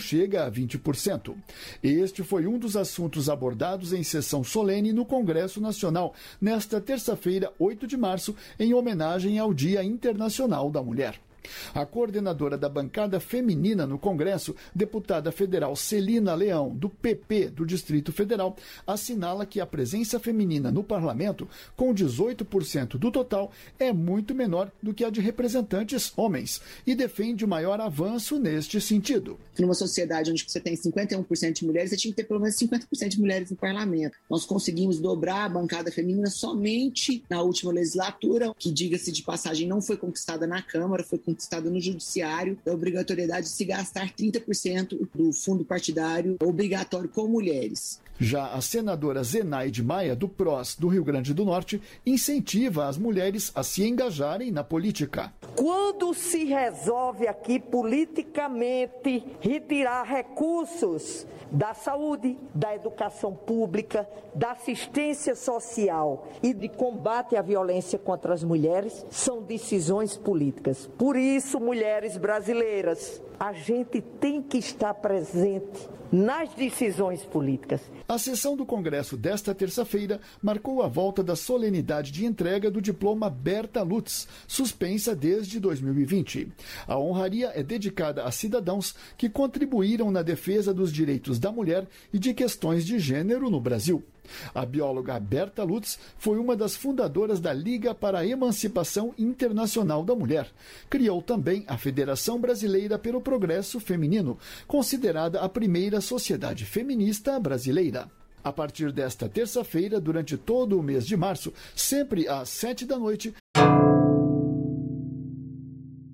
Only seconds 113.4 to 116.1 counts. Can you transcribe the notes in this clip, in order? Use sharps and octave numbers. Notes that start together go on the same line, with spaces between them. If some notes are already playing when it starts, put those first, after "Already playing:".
F2 B2 D3 D4 E4 C5